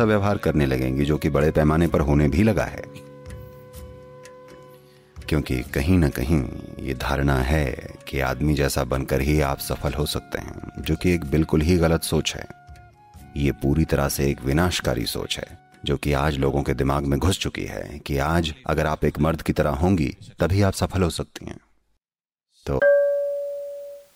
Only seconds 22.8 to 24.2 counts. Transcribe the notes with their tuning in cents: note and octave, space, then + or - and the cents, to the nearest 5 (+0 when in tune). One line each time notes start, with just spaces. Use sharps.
C#5 +45